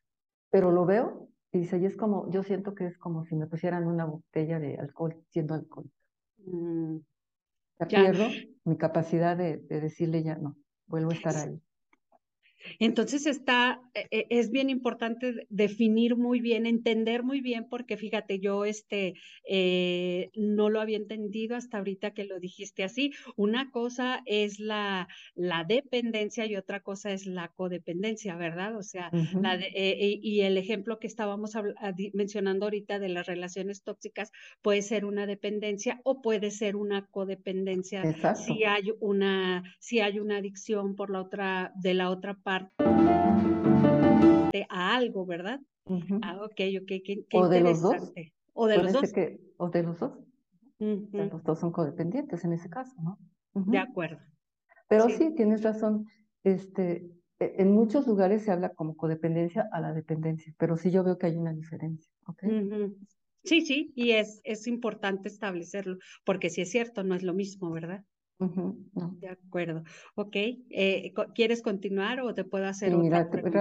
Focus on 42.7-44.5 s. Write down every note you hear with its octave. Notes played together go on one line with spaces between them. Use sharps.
D4
F2 E3 A3 E4
E4
F4
G2 F3 A3
E4
G2 D3 A3 E4
D4
F2 E3 A3 D4
E4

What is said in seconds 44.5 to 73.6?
a algo, ¿verdad? Ah, ok, ok, qué, qué O de los dos, interesante. O de los puede dos. que, o de los dos, los dos son codependientes en ese caso, ¿no? De acuerdo. Pero Sí. sí, tienes razón. Este, e- en muchos lugares se habla como codependencia a la dependencia, pero sí yo veo que hay una diferencia, ¿ok? Ujú. Sí, sí, y es, es importante establecerlo, porque si es cierto, no es lo mismo, ¿verdad? No. De acuerdo. Ok, eh, ¿quieres continuar o te puedo hacer Sí, otra mira, te- pregunta?